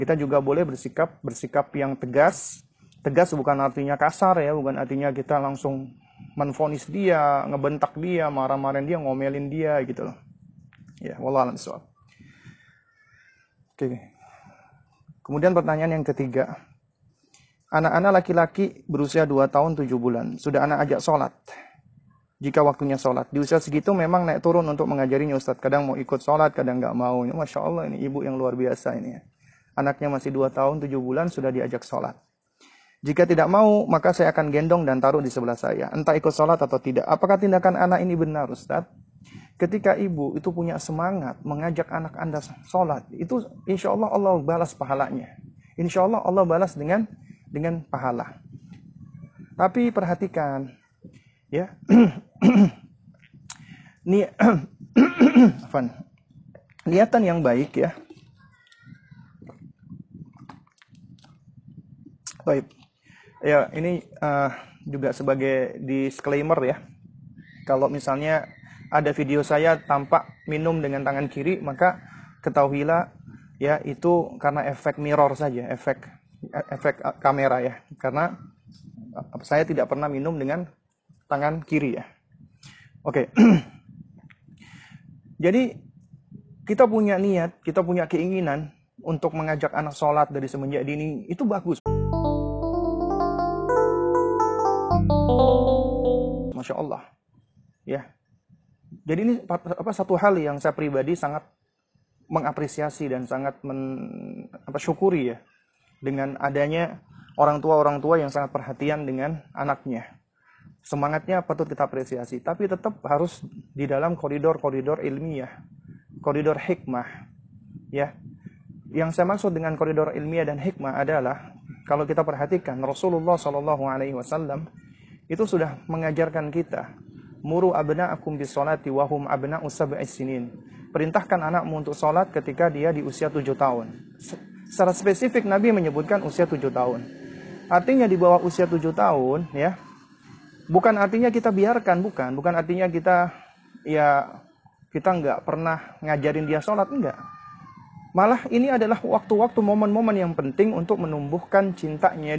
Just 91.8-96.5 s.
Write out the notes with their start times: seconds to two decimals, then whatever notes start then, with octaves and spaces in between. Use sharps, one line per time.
91.86 G1 G2 D3 G3 A4
92.13 E4
92.24 D4
92.62 E4
92.73 F4
92.84 E4
93.00 F4
93.10 G4
93.20 F4
93.39 F4
93.69 B4
93.76 A4
94.15 B4
94.40 A4
94.59 A4
94.65 G4
94.91 G1 G2 E3 F4
95.10 D4
95.29 B3
95.39 C4
95.48 B3
95.67 C4
96.05 B3